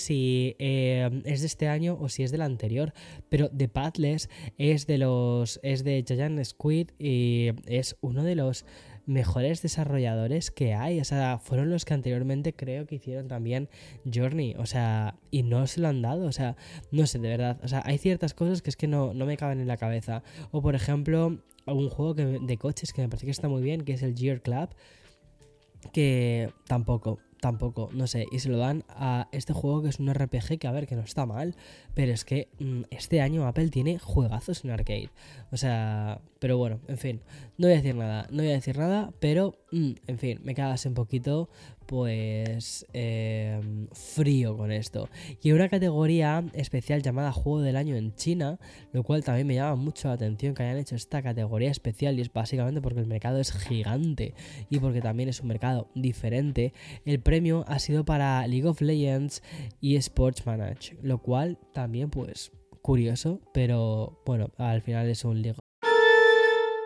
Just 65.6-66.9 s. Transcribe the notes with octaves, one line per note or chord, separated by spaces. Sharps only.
A4 A#4 A6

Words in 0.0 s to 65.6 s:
si eh, es de este año o si es del anterior, pero The Pathless es de los, es de Giant Squid y es uno de los mejores desarrolladores que hay. O sea, fueron los que anteriormente creo que hicieron también Journey. O sea, y no se lo han dado. O sea, no sé, de verdad. O sea, hay ciertas cosas que es que no, no me caben en la cabeza. O por ejemplo, un juego de coches que me parece que está muy bien, que es el Gear Club. Que tampoco tampoco, no sé, y se lo dan a este juego que es un RPG que a ver, que no está mal, pero es que mm, este año Apple tiene juegazos en arcade. O sea, pero bueno, en fin, no voy a decir nada, no voy a decir nada, pero mm, en fin, me quedas un poquito pues em, frío con esto. Y una categoría especial llamada Juego del Año en China, lo cual también me llama mucho la atención que hayan hecho esta categoría especial y es básicamente porque el mercado es gigante y porque también es un mercado diferente. El premio ha sido para League of Legends y Sports Manage, lo cual también pues curioso, pero bueno, al final es un League